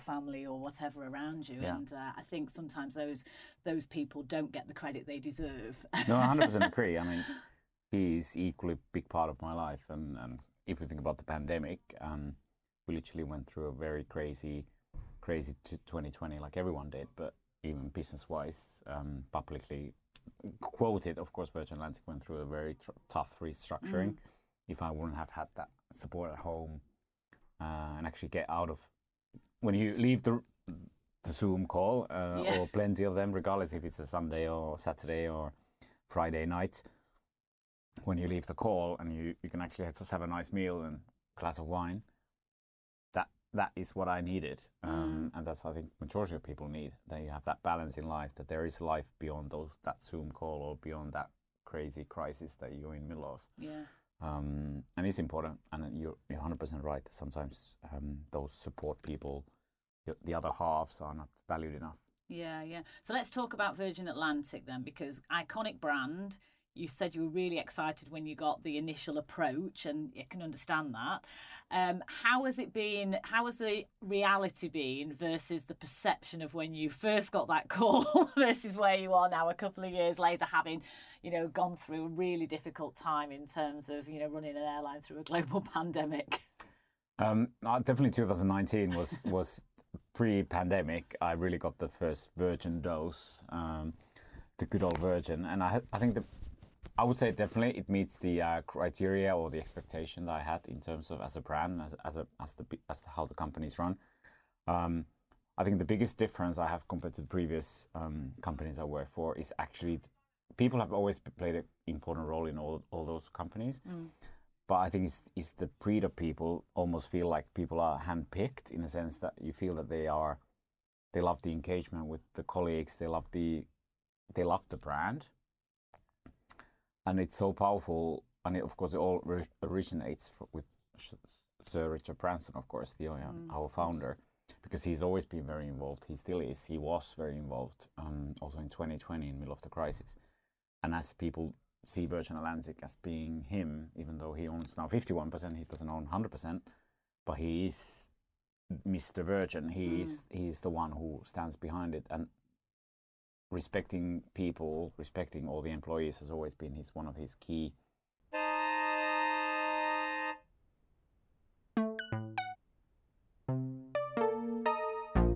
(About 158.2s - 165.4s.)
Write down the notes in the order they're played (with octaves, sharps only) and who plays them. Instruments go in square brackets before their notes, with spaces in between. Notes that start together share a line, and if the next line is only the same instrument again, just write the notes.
[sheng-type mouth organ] D#4 C5 D#5 A5 A#5
[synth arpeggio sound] A3
F#6
A2
F#5
[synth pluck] C3
D5
A#3 A4
A4 D#5 A#5 D#6
A#1 A#2 F3